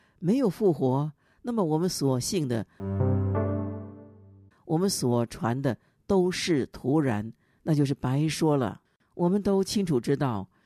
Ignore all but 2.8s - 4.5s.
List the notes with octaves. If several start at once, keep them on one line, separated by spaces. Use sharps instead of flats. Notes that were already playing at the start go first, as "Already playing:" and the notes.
Already playing: G2
C3
A3 D4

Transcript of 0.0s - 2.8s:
没有复活，那么我们所信的，